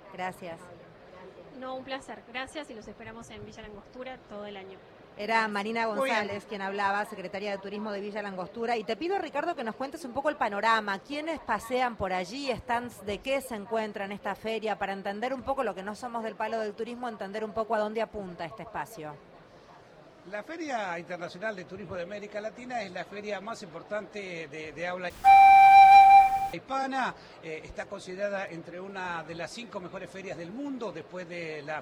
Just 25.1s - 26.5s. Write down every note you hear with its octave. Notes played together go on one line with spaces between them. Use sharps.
G5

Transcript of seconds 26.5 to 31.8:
hispana. Eh, está considerada entre una de las cinco mejores ferias del mundo, después de la